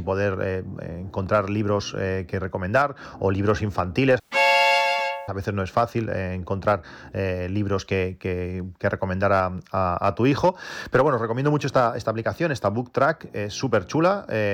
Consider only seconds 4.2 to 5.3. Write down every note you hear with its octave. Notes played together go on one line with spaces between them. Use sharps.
C#5 F5 A5